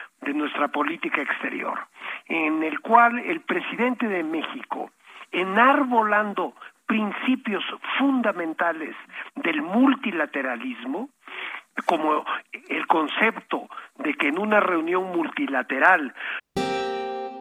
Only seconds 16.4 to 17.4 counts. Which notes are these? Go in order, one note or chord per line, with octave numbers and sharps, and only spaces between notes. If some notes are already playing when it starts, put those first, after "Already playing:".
A#3 C4 G4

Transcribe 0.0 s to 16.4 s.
de nuestra política exterior, en el cual el presidente de México, enarbolando principios fundamentales del multilateralismo, como el concepto de que en una reunión multilateral